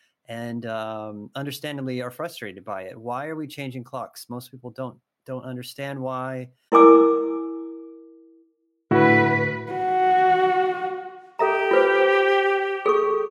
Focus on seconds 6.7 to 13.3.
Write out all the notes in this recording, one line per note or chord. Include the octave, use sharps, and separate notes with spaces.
E4 A#4 G#5 D6 E6
A2 D3 E4 F#4 B4
F#4
G4 A4 E5 A#5
F4 B4 C5
G#4 A4 C#6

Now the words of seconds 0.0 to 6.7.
and um, understandably are frustrated by it. Why are we changing clocks? Most people don't don't understand why,